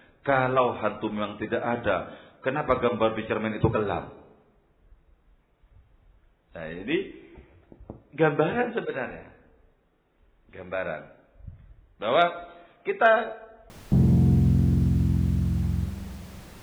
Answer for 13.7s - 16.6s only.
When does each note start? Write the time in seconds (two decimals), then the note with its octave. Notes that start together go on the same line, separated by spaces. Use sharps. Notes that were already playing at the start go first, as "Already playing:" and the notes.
13.92 C2 F2 A2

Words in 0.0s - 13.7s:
kalau hantu memang tidak ada, kenapa gambar di cermin itu kelam? Nah ini gambaran sebenarnya. Gambaran. Bahwa kita